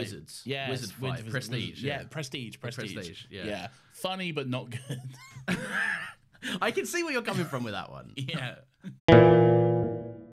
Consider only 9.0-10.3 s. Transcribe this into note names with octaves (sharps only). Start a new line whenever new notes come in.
A#2 E3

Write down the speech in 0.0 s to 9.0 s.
Wizards. Yeah. Wizard Fight. Prestige, Yeah. yeah. Prestige. Prestige. Prestige, yeah. yeah. Funny but not good. I can see where you're coming from with that one. yeah.